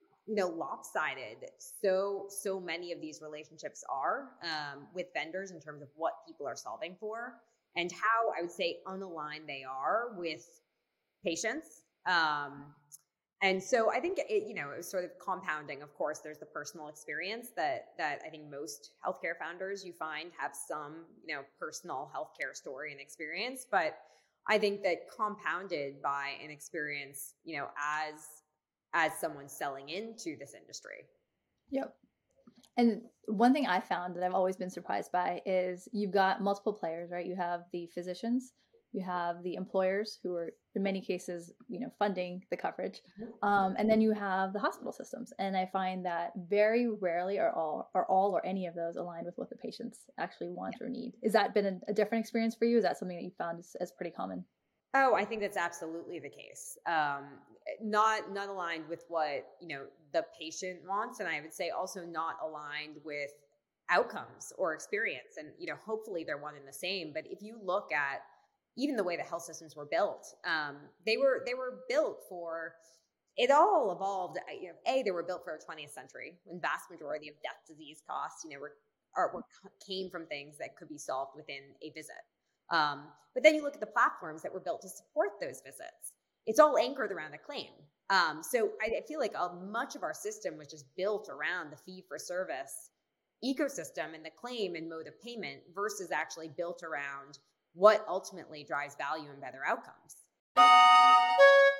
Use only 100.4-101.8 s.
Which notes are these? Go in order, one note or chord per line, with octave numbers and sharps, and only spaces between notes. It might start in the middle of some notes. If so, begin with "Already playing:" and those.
F#5 A#5 D#6
C#5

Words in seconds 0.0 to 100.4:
you know, lopsided so, so many of these relationships are um, with vendors in terms of what people are solving for and how I would say unaligned they are with patients. Um, and so I think it, you know, it was sort of compounding. Of course, there's the personal experience that that I think most healthcare founders you find have some, you know, personal healthcare story and experience. But I think that compounded by an experience, you know, as as someone selling into this industry. Yep. And one thing I found that I've always been surprised by is you've got multiple players, right? You have the physicians, you have the employers who are in many cases you know funding the coverage mm-hmm. um, and then you have the hospital systems and i find that very rarely are all are all or any of those aligned with what the patients actually want or need is that been a, a different experience for you is that something that you found as, as pretty common Oh, I think that's absolutely the case. Um, not not aligned with what you know the patient wants, and I would say also not aligned with outcomes or experience. And you know, hopefully they're one and the same. But if you look at even the way the health systems were built. Um, they were they were built for it all evolved. Uh, you know, a they were built for the 20th century when vast majority of death, disease costs, you know, were, are, were came from things that could be solved within a visit. Um, but then you look at the platforms that were built to support those visits. It's all anchored around a claim. Um, so I, I, feel like a, much of our system was just built around the fee for service ecosystem and the claim and mode of payment versus actually built around what ultimately drives value and better outcomes.